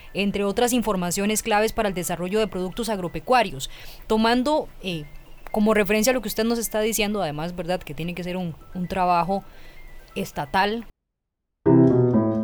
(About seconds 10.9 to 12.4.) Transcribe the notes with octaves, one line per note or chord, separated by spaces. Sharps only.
C3 E3
B2
A2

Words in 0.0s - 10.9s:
entre otras informaciones claves para el desarrollo de productos agropecuarios. Tomando eh, como referencia a lo que usted nos está diciendo, además, ¿verdad? Que tiene que ser un, un trabajo estatal